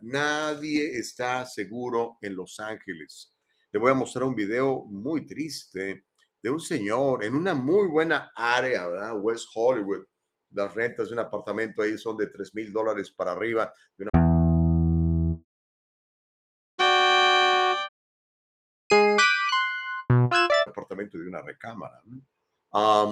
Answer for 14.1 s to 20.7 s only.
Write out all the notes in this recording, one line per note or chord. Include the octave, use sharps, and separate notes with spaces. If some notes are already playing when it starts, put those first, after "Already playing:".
E2
F#4 D5 G5
G#3 G#4 C7 D#7
D6 F#6 G6 B6 D7 D#7
C6 F#6
B2
F4 E6 F#6 G#6 E7
D5 E5 A6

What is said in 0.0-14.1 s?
Nadie está seguro en Los Ángeles. Le voy a mostrar un video muy triste de un señor en una muy buena área, ¿verdad? West Hollywood. Las rentas de un apartamento ahí son de 3 mil dólares para arriba, de un